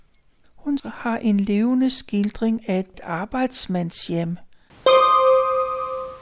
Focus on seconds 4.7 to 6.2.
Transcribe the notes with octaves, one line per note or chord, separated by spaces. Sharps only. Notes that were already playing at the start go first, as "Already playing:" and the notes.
C5 C6 D6 D#6